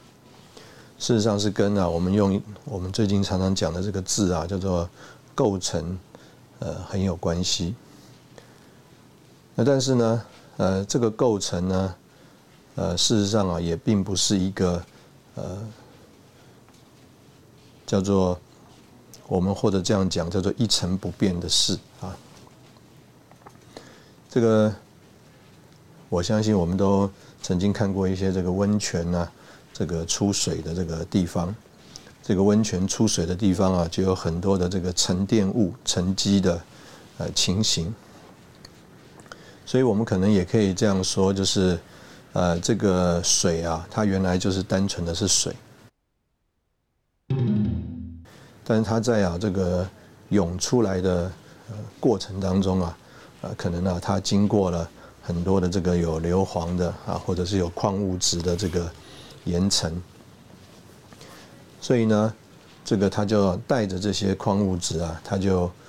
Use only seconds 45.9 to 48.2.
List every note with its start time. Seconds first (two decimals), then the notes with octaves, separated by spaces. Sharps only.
47.30 C3
47.39 A#2
47.47 G#3
47.56 A2
47.65 E2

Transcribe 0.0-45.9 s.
事实上是跟啊我们用我们最近常常讲的这个字啊，叫做构成。呃，很有关系。那但是呢，呃，这个构成呢，呃，事实上啊，也并不是一个呃，叫做我们或者这样讲叫做一成不变的事啊。这个我相信我们都曾经看过一些这个温泉啊，这个出水的这个地方。这个温泉出水的地方啊，就有很多的这个沉淀物沉积的呃情形，所以我们可能也可以这样说，就是呃这个水啊，它原来就是单纯的是水，